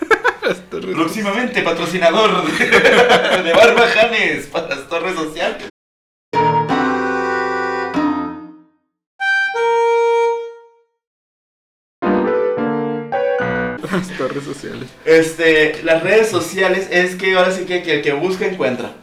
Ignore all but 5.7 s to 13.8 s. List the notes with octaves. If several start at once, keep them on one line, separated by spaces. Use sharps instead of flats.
A#2 D#3 A#4
F2 C4 F#4 G4 B4 F#5
F2 D#4
G5
A#4
G3 A#3 B3 D4 D#4 F4
G4 A4 B4
D3 A#3
B4 C#5 G5
B1 B3 F#6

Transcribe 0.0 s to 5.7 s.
Las torres- Próximamente patrocinador de, de Barbajanes para las torres sociales.